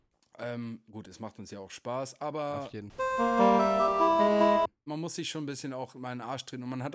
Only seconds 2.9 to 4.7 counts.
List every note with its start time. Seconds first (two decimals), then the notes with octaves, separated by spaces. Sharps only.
2.99 C5
3.18 A#3
3.39 G3
3.59 E5
3.79 G4
3.99 E4
4.19 G#3
4.40 E4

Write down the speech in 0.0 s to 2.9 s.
Ähm, gut, es macht uns ja auch Spaß, aber